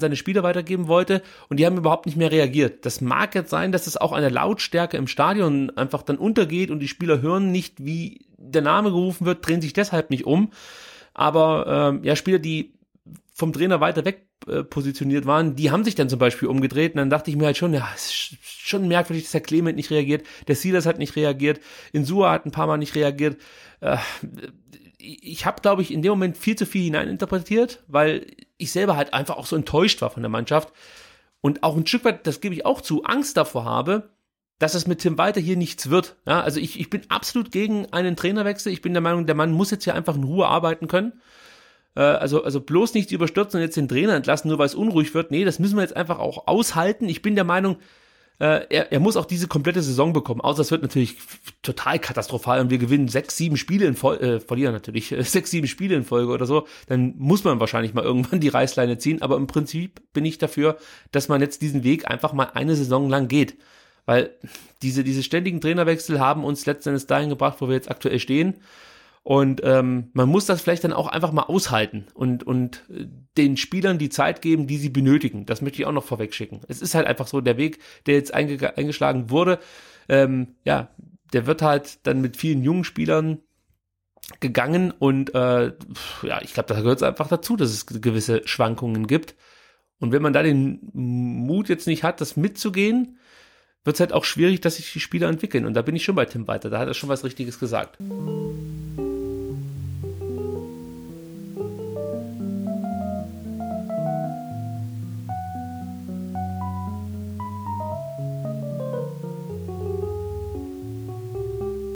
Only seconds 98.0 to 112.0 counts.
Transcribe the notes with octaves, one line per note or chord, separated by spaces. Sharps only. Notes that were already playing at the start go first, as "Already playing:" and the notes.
Already playing: G3
A#4
D#3
A4
B1
B1
C#4 G4
G2
C#3
F#2
E3 G4
G4
B3
G#4
E3 A#4
A1
E3
G3
G4
G#2 G#4
A4
G#2
D5
A#3
G3
A3 E5
F5
F2
D#5
E3
A3
F5
F#3 E5
E5
D#3
F#5
B3 F5
A2
G#2
F3
F#2 F#5
B3
F#3
F#3
F#2 F#5
F#2 B5
G#3
G#3
G2 B5
G2 A#5
D#5
C#3 E5
C#3
A3 D#5
D5
F3
C5
B4
D3 A#4
F3 A#4
F#2 G#4
F#4
F#2 G#4
G4
D2 G#4
D2
C#4 F#4
A2
B2 F#4
C#2 G4
G#3 G4